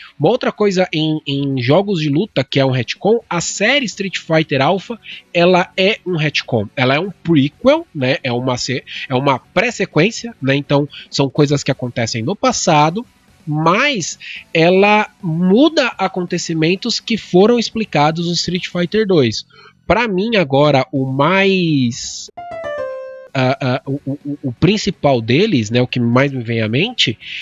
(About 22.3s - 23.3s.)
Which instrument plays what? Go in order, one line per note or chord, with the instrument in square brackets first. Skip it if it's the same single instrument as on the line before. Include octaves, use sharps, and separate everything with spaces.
[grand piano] F5
E5
D5
C5